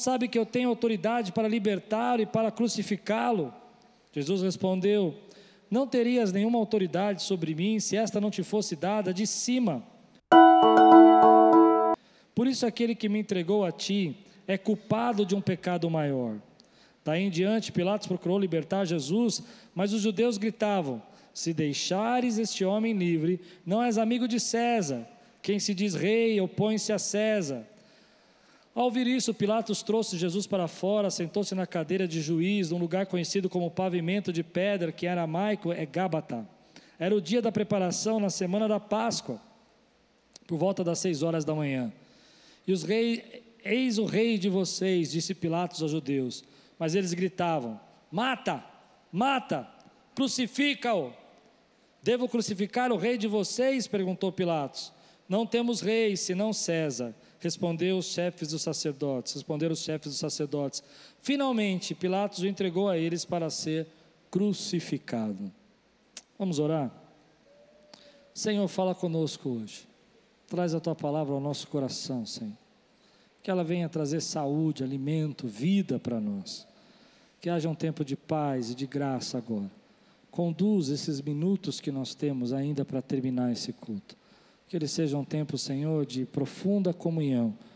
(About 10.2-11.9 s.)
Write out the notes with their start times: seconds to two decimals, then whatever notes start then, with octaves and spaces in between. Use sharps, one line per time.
10.32 E4 F#5
10.62 A3
10.77 F#5
10.92 E4
11.22 A3
11.53 E4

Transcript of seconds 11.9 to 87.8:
Por isso, aquele que me entregou a ti é culpado de um pecado maior. Daí em diante, Pilatos procurou libertar Jesus, mas os judeus gritavam: Se deixares este homem livre, não és amigo de César. Quem se diz rei opõe-se a César. Ao ouvir isso, Pilatos trouxe Jesus para fora, sentou-se na cadeira de juiz, num lugar conhecido como pavimento de pedra, que em aramaico é Gábata. Era o dia da preparação na semana da Páscoa, por volta das seis horas da manhã. E os reis, eis o rei de vocês, disse Pilatos aos judeus. Mas eles gritavam: Mata, mata, crucifica-o. Devo crucificar o rei de vocês? perguntou Pilatos. Não temos rei, senão César. Respondeu os chefes dos sacerdotes. Responderam os chefes dos sacerdotes. Finalmente, Pilatos o entregou a eles para ser crucificado. Vamos orar? Senhor, fala conosco hoje. Traz a tua palavra ao nosso coração, Senhor. Que ela venha trazer saúde, alimento, vida para nós. Que haja um tempo de paz e de graça agora. Conduz esses minutos que nós temos ainda para terminar esse culto. Que ele seja um tempo, Senhor, de profunda comunhão